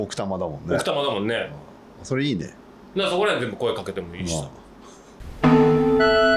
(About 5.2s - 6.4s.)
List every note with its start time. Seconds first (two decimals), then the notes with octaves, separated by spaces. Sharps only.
5.44 D#3 B3 C4 A4
6.00 E5 F#6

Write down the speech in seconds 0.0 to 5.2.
奥多摩だもんね。奥多摩だもんね。それいいね。らそこら辺全部声かけてもいいしさ。